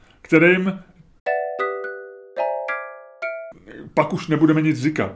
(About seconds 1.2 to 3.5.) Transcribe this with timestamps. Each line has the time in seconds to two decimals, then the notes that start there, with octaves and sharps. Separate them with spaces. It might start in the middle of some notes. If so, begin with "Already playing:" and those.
1.26 B4 D5 E5 F#5 A6 E7
1.59 G4 B4 D#6 F#6 B6
1.84 F#6
2.37 C5 D5 E5 G#5 A#5
2.68 D6 F6 G#6 B6 C7 D7
3.22 E5 F6 C#7 D7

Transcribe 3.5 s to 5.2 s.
pak už nebudeme nic říkat.